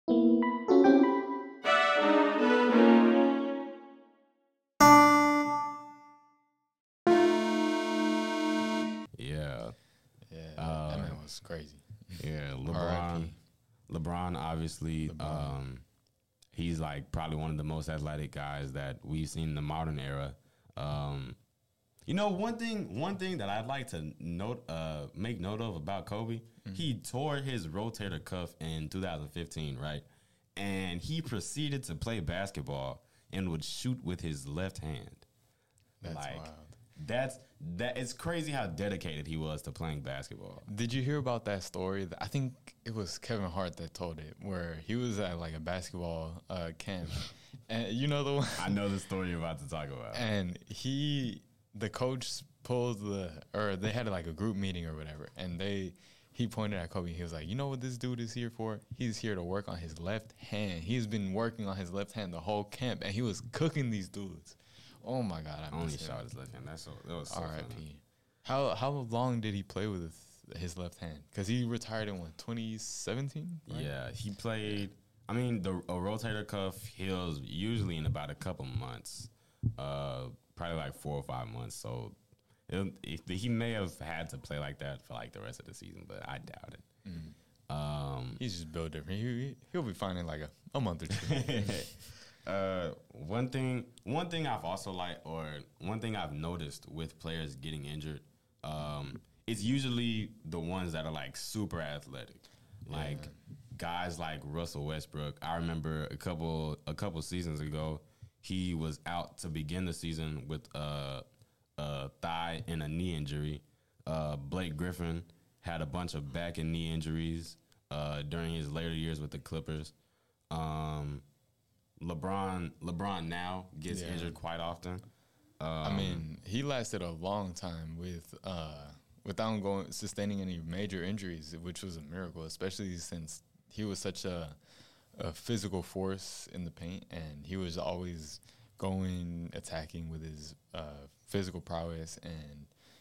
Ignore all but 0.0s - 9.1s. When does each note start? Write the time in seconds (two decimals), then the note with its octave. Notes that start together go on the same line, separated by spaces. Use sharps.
0.08 A#3 B3 E4
0.42 B5
0.68 C#4 F4 F#4 A4
0.84 C4 C#4 E4 G4 G5
1.03 B5
1.64 D5 E5 F#5
2.00 G#3 D4 D#4
2.40 B3 A4 B4
2.70 A3 A#3 C#4 D#4 F4 A#4
3.11 C#4
4.81 D4
7.07 A3 D#4 F4